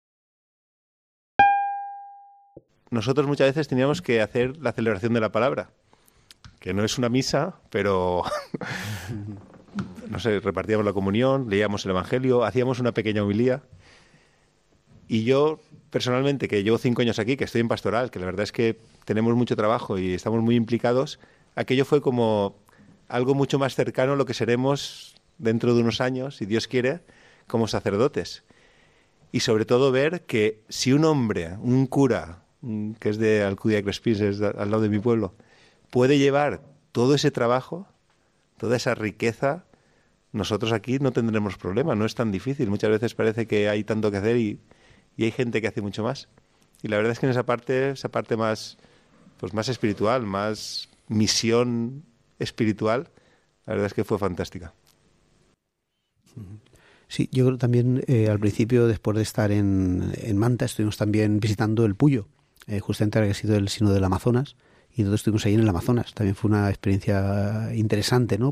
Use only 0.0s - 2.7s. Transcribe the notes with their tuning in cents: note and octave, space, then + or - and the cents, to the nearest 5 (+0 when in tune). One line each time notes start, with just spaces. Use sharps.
G5 +40